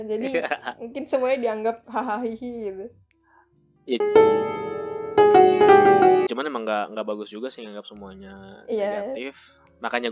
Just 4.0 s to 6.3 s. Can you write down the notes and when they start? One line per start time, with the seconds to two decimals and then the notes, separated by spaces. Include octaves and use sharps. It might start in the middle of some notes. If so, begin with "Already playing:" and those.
Already playing: G#4
4.15 A4
5.18 G#4
5.34 F#4
5.61 G#4
5.68 G4
5.85 G4
6.02 F#4